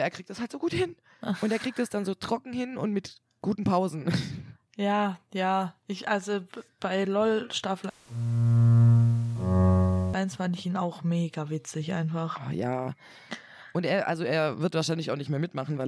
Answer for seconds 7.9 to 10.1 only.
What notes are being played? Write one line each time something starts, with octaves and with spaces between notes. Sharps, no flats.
A#2
F#2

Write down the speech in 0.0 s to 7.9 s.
er kriegt das halt so gut hin. Und er kriegt das dann so trocken hin und mit guten Pausen. Ja, ja. Ich, also bei LOL Staffel